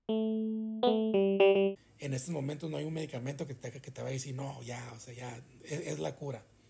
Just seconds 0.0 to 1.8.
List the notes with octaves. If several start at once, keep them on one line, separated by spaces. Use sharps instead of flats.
A3
B3
A3
G3
G3
G3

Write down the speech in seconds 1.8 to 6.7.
en estos momentos no hay un medicamento que te, que te va a decir, no, ya, o sea, ya, es, la cura.